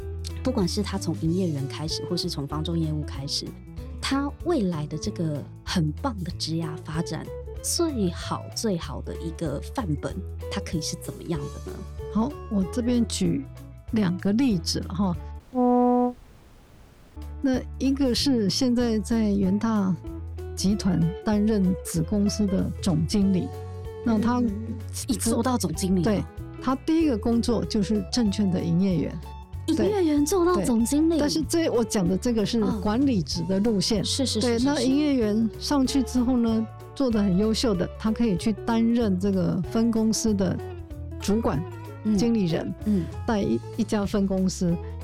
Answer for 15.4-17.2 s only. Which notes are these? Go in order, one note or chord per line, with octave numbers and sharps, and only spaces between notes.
B3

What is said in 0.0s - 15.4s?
不管是他从营业员开始，或是从方中业务开始，他未来的这个很棒的职涯发展，最好最好的一个范本，它可以是怎么样的呢？好，我这边举两个例子哈。